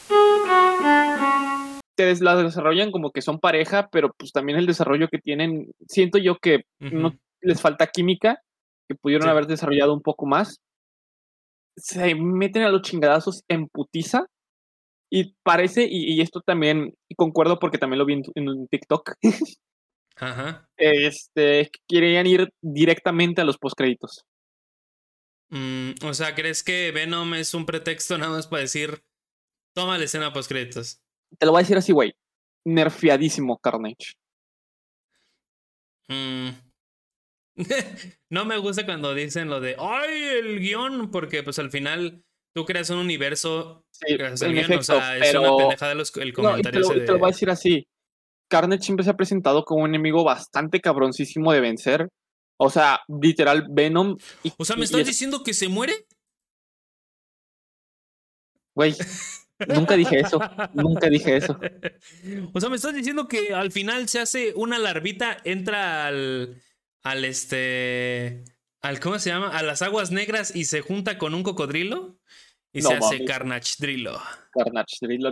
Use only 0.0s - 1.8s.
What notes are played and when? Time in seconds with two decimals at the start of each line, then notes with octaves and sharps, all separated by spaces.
0.11 G#4
0.46 F#4
0.83 D4
1.18 C#4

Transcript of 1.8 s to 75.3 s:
te la desarrollan como que son pareja, pero pues también el desarrollo que tienen, siento yo que no les falta química, que pudieron haber desarrollado un poco más. Se meten a los chingadazos en putiza y parece, y, esto también concuerdo porque también lo vi en, un TikTok. Ajá. Este, querían ir directamente a los postcréditos. Mm, o sea, ¿crees que Venom es un pretexto nada más para decir, toma la escena postcréditos? Te lo voy a decir así, güey. Nerfiadísimo Carnage. Mm. no me gusta cuando dicen lo de, ay, el guion, porque pues al final tú creas un universo. Sí, en efecto, o sea, es una pendejada los, el comentario. te, lo, voy a decir así. Carnage siempre se ha presentado como un enemigo bastante cabroncísimo de vencer. O sea, literal, Venom. o sea, ¿me estás diciendo que se muere? Güey, nunca dije eso. Nunca dije eso. O sea, ¿me estás diciendo que al final se hace una larvita, entra al. al este. al ¿cómo se llama? a las aguas negras y se junta con un cocodrilo? Y se hace Carnage Drillo. Carnage Drillo.